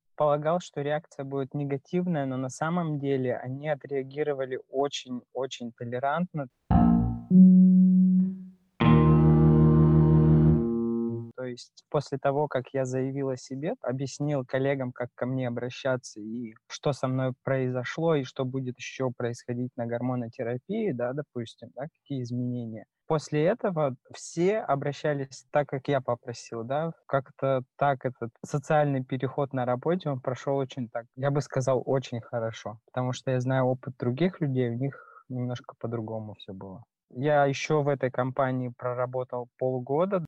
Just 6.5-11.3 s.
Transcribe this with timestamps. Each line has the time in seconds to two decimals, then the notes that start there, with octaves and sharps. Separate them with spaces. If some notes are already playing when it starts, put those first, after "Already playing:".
6.70 A#1
7.31 F#3
8.81 D#2 A#2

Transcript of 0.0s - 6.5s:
полагал, что реакция будет негативная, но на самом деле они отреагировали очень-очень толерантно.